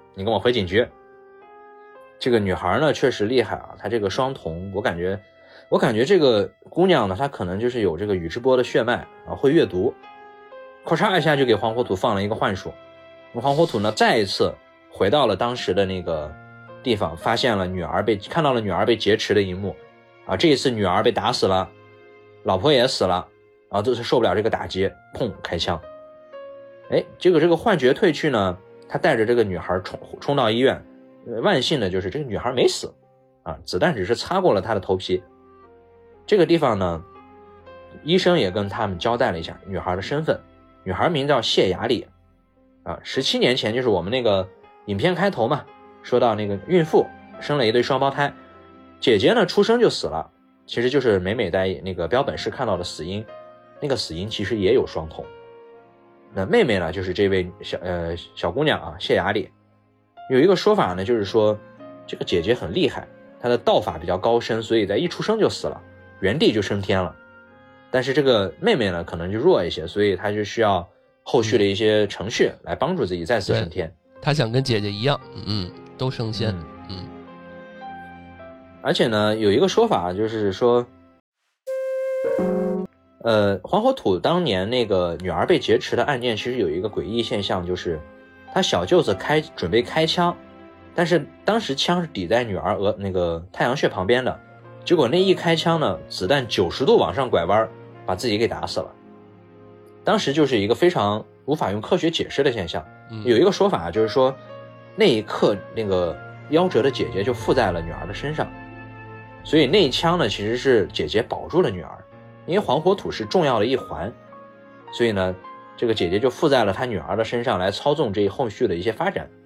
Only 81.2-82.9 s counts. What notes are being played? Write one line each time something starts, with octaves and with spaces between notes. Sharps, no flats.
C5
A#4 C#5
F#3 G#3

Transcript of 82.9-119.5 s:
呃，黄火土当年那个女儿被劫持的案件，其实有一个诡异现象，就是他小舅子开准备开枪，但是当时枪是抵在女儿额那个太阳穴旁边的，结果那一开枪呢，子弹九十度往上拐弯，把自己给打死了。当时就是一个非常无法用科学解释的现象。有一个说法就是说，那一刻那个夭折的姐姐就附在了女儿的身上，所以那一枪呢其实是姐姐保住了女儿，因为黄火土是重要的一环，所以呢这个姐姐就附在了她女儿的身上来操纵这一后续的一些发展，